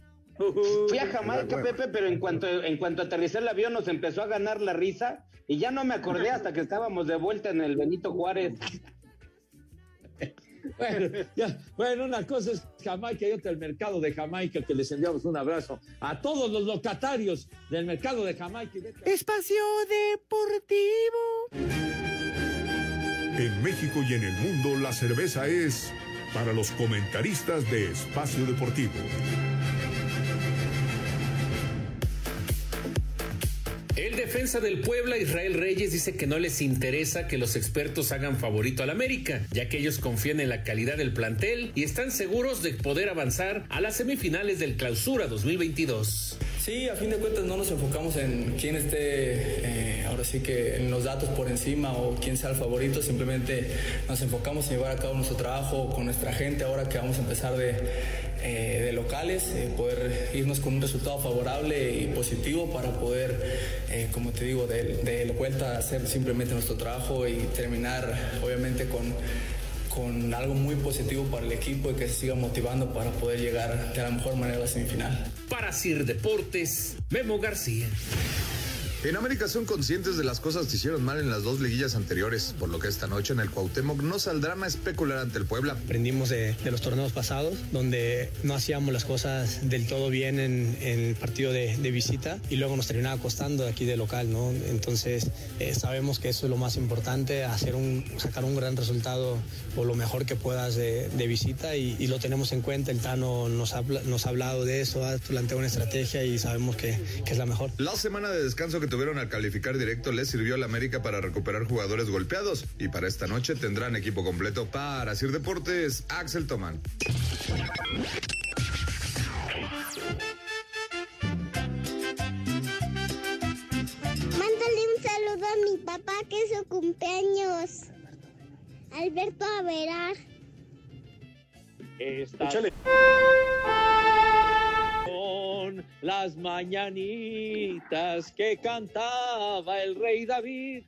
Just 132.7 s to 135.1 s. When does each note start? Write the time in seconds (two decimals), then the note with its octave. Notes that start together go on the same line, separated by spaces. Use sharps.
132.88 C5
133.66 A4
134.46 A4